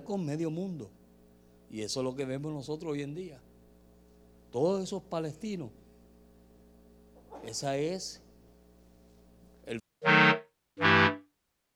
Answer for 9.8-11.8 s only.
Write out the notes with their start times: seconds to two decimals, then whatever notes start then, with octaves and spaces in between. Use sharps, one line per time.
10.04 D#3 F#3 A3 D#4 A4
10.79 G2 E3 A3 E4 G4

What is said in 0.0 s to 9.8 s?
con medio mundo. Y eso es lo que vemos nosotros hoy en día. Todos esos palestinos. Esa es el